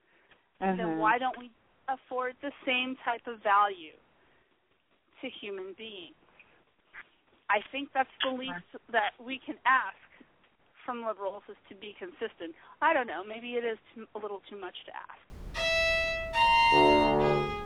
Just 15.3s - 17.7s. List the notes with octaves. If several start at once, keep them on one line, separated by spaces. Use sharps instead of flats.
E5
A#5 C6
D2
G#4